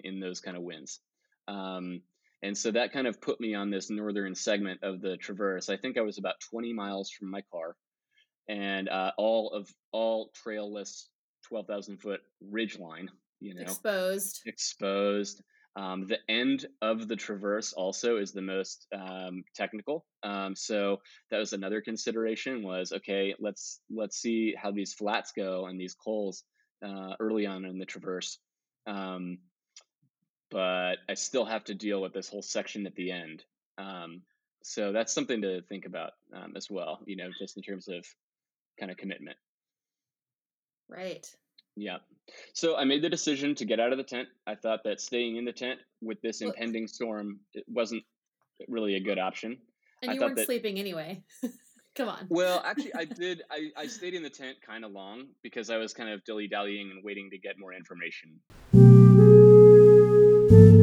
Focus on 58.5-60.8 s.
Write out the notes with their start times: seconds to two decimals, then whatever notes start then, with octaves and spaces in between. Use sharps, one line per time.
58.73 B2 F#3 A3 G4
59.17 G#4
60.49 G#2 F3 A#3 A4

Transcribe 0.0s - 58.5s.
in those kind of winds. Um, and so that kind of put me on this northern segment of the traverse. I think I was about 20 miles from my car, and uh, all of all trailless 12,000 foot ridge line. You know, exposed, exposed. Um, the end of the traverse also is the most um, technical. Um, so that was another consideration. Was okay. Let's let's see how these flats go and these cols uh, early on in the traverse. Um, but I still have to deal with this whole section at the end. Um, so that's something to think about um, as well. You know, just in terms of kind of commitment. Right. Yeah. So I made the decision to get out of the tent. I thought that staying in the tent with this well, impending storm it wasn't really a good option. And you weren't that, sleeping anyway. Come on. Well, actually, I did. I, I stayed in the tent kind of long because I was kind of dilly dallying and waiting to get more information.